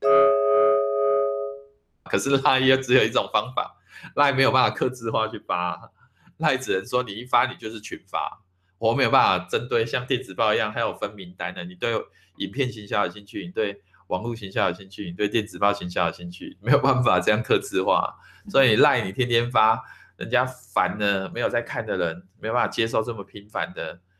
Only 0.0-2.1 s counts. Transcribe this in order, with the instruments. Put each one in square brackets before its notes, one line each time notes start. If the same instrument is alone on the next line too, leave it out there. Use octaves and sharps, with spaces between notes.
[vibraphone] G#4 C#5 E5 D#6